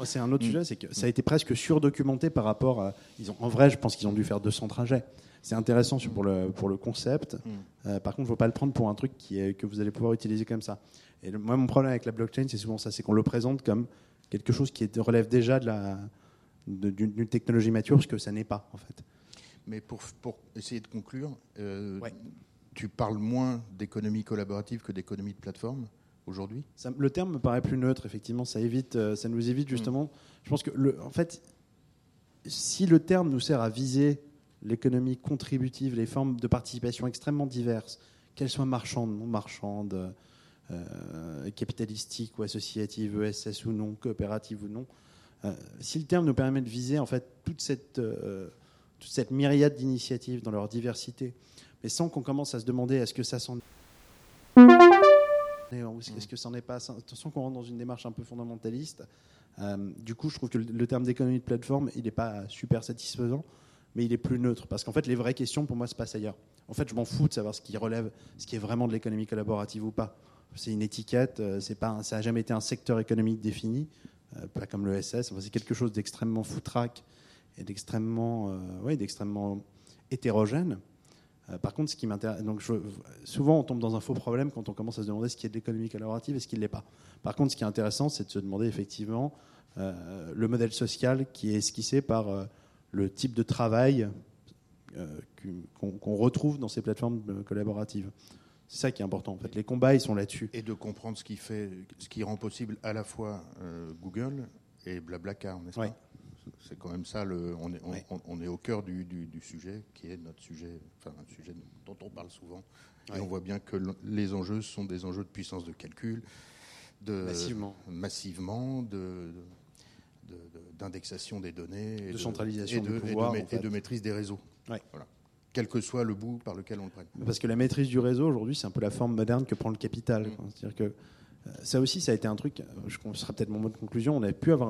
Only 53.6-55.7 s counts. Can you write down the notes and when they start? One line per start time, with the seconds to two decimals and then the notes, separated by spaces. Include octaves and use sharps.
54.57 B3
54.68 F4
54.79 F4
54.91 G4
55.02 D5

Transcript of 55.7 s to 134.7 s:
est ou est-ce que ça n'en est pas, sans qu'on rentre dans une démarche un peu fondamentaliste. euh, du coup, je trouve que le, terme d'économie de plateforme, il n'est pas super satisfaisant, mais il est plus neutre. Parce qu'en fait, les vraies questions, pour moi, se passent ailleurs. En fait, je m'en fous de savoir ce qui relève, ce qui est vraiment de l'économie collaborative ou pas. C'est une étiquette, euh, c'est pas, ça n'a jamais été un secteur économique défini, euh, pas comme le SS. Enfin, c'est quelque chose d'extrêmement foutraque et d'extrêmement, euh, ouais, d'extrêmement hétérogène. Euh, par contre, ce qui m'intéresse, donc je- souvent on tombe dans un faux problème quand on commence à se demander ce qui est de l'économie collaborative et ce qui ne l'est pas. Par contre, ce qui est intéressant, c'est de se demander effectivement euh, le modèle social qui est esquissé par euh, le type de travail euh, qu'on retrouve dans ces plateformes collaboratives. C'est ça qui est important. En fait, les combats, ils sont là-dessus. et de comprendre ce qui fait, ce qui rend possible à la fois Google et Blablacar, n'est-ce Ouais. pas C'est quand même ça. Le, on, est, on, Ouais. on- on est au cœur du, du- du sujet, qui est notre sujet, enfin un sujet dont on parle souvent. Ouais. Et on voit bien que le- les enjeux sont des enjeux de puissance de calcul, de Massivement. massivement, de de- de- d'indexation des données, et De centralisation et de, du et de pouvoir, ma- en et fait. de maîtrise des réseaux. Ouais. Voilà. Quel que soit le bout par lequel on le prenne. Parce que la maîtrise du réseau, aujourd'hui, c'est un peu la forme moderne que prend le capital. Mm. C'est-à-dire que ça aussi, ça a été un truc, euh, je ce sera peut-être mon mot de conclusion, on a pu avoir